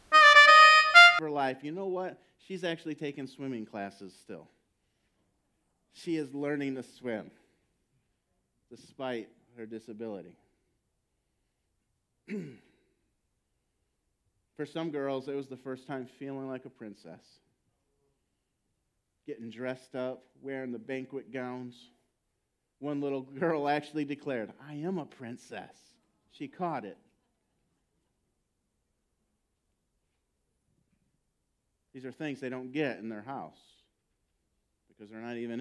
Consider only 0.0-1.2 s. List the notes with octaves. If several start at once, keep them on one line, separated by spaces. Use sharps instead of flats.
D#5
D5
D5
D#5
F5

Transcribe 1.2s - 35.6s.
her life. You know what? She's actually taking swimming classes still. She is learning to swim despite her disability. For some girls, it was the first time feeling like a princess. Getting dressed up, wearing the banquet gowns. One little girl actually declared, I am a princess. She caught it. These are things they don't get in their house because they're not even